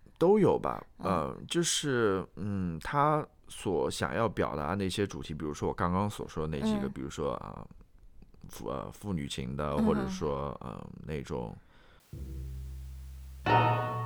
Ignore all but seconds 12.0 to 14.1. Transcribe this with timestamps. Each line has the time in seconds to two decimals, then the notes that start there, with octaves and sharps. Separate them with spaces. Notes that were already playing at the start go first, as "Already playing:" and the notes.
12.13 C2
13.46 A#2 F#4 A4 D#5 A5 A#5